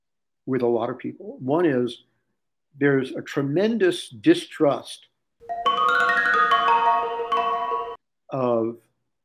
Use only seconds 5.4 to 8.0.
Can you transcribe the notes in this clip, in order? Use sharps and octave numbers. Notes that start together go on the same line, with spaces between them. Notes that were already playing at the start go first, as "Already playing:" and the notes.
Already playing: A#4
F5
B4 C#6
D#6
B4 F6
F#6
F5 F6
A#6
B4 G#6
F#6
A#4 D#6
F5 C#6
A#4 A#5
F5
A#4
A#4
C#6
F5 B5
F5
A#4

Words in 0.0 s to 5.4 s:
with a lot of people. One is there's a tremendous distrust